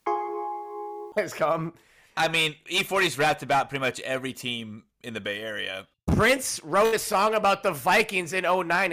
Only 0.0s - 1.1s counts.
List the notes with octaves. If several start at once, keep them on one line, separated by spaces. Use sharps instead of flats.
F4 G#4 G#5 C6 C#6